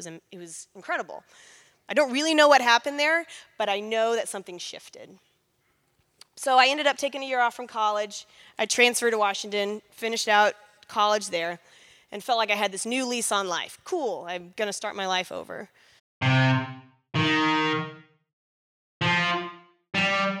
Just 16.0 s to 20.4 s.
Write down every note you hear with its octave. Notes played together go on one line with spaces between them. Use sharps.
C3
D#3
F3
G3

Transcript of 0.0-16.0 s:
was it was incredible. I don't really know what happened there, but I know that something shifted. So I ended up taking a year off from college. I transferred to Washington, finished out college there, and felt like I had this new lease on life. Cool, I'm to start my life over.